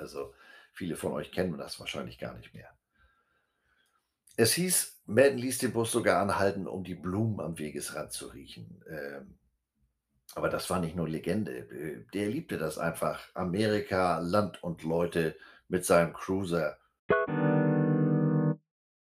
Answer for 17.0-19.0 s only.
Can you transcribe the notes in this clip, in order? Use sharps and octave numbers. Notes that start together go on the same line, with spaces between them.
G#4 B4 E5 C#6 F#6
D3 D#3 G3 B3 D4